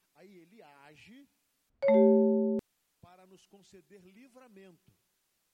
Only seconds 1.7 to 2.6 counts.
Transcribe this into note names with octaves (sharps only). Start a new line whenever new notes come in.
C#5
A3
G4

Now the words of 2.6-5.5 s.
para nos conceder livramento.